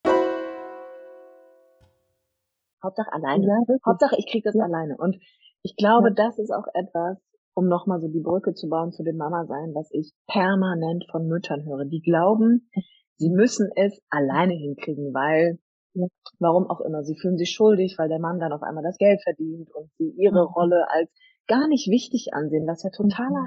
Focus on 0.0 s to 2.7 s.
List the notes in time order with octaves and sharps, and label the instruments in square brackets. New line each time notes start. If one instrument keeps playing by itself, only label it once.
[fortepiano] E4 F#4 C5 B5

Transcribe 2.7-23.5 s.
Hauptsache alleine. Ja, Hauptsache ich krieg das ja. alleine. Und ich glaube, ja. das ist auch etwas, um nochmal so die Brücke zu bauen zu dem Mama sein, was ich permanent von Müttern höre. Die glauben, sie müssen es alleine hinkriegen, weil warum auch immer, sie fühlen sich schuldig, weil der Mann dann auf einmal das Geld verdient und sie ihre mhm. Rolle als gar nicht wichtig ansehen, was ja totaler mhm.